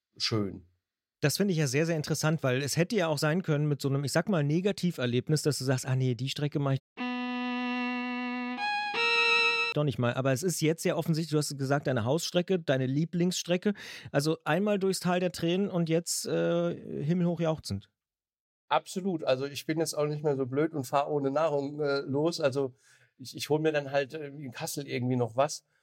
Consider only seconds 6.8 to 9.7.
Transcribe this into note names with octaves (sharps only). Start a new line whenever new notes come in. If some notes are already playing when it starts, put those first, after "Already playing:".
B3
G#5
A#4 E6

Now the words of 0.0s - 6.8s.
schön. Das finde ich ja sehr, sehr interessant, weil es hätte ja auch sein können mit so einem, ich sag mal, Negativerlebnis, dass du sagst, ah nee, die Strecke mache ich